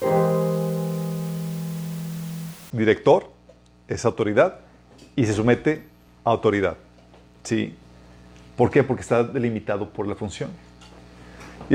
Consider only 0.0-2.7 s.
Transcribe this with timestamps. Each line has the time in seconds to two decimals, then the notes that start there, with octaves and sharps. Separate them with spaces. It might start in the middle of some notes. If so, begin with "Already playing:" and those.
0.02 E3 G#3 G4 A#4 C5